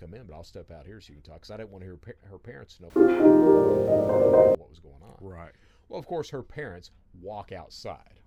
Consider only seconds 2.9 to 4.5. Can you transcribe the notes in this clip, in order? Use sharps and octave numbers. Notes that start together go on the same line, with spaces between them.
C4 F4 G#4
D#4 G4
F3
G4 A#4
G#2 D5
G#4 C5
G#2 D#5
D5
C5
C4 A#4 D5
C5 D#5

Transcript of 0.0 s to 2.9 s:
come in, but I'll step out here so you can talk." Because I didn't want her her parents to know